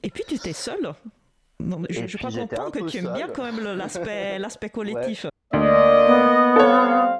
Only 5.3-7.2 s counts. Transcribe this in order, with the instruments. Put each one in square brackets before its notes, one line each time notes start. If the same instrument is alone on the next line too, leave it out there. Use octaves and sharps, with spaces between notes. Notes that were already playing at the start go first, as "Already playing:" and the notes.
[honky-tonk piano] D2 [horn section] A#3 D#5 [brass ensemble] D5
[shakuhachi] B3
[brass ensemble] G3 C4 F5 [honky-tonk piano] A4 C#5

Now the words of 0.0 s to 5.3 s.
Et puis tu étais seul je, je crois comprendre que tu aimes bien quand même l'aspect, l'aspect collectif.